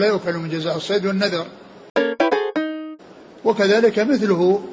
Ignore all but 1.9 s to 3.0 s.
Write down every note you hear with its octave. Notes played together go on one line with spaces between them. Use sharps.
A#3 C#4 A4 C#5
E4 G4 B4 C#5
F#4 G#4 A4 C5
D#4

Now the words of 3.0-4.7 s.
وكذلك مثله